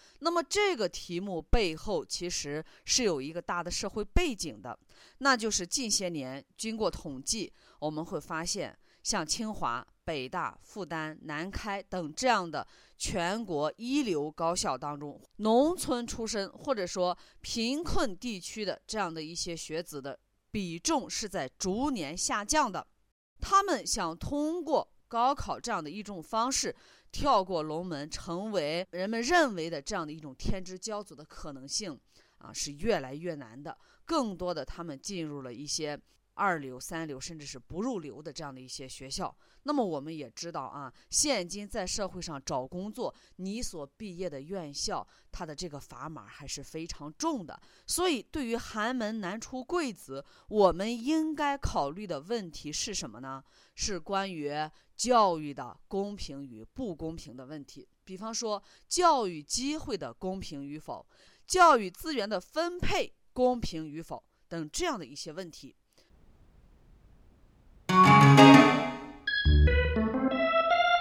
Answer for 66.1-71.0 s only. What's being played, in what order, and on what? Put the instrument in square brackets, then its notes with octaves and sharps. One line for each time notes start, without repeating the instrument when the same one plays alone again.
[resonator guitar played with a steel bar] F#3
F#2 C#3 G#3
C#3 G#4
C#4 G#4 C5 D#5 G#5 A#5
A3 B3 D4 G#4
[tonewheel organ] G#6
D2
B4
A3
C4
E5
F5